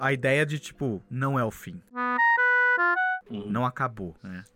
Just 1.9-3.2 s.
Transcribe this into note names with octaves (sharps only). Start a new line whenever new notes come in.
B3
A#5
B4
F4
F#5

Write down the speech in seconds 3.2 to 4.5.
Uhum. Não acabou, né?